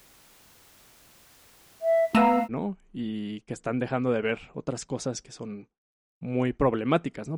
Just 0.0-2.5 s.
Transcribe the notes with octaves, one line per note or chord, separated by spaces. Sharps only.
E5
A3 B3 F5 A#5 E6 D#7 E7